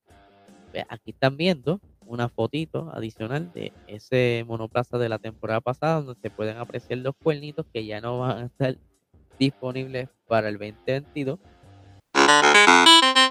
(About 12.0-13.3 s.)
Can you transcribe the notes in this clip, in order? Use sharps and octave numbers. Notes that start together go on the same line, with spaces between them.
C#2
D3
D2
G#3
F2
E4
C4
C4